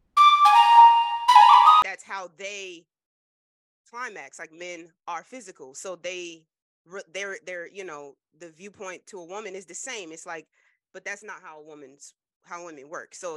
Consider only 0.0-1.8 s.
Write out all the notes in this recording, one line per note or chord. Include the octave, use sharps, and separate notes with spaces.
D6
G#5
A#5
B5
G#5
A#5
D6
B5
D#6